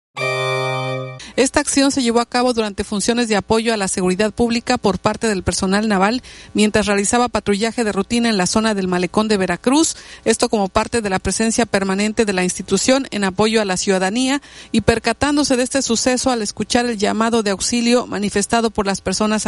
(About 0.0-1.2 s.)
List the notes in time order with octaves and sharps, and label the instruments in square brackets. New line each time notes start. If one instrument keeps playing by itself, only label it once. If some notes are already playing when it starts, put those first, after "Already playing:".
[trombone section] C3 [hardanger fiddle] D#5 D6